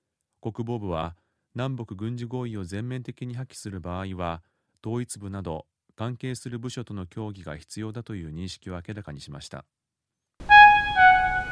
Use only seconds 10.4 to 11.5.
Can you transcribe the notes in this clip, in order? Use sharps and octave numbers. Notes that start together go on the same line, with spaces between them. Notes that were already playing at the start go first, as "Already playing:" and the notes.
G#5
F#5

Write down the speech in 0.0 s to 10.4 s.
国防部は南北軍事合意を全面的に破棄する場合は統一部など関係する部署との協議が必要だという認識を明らかにしました。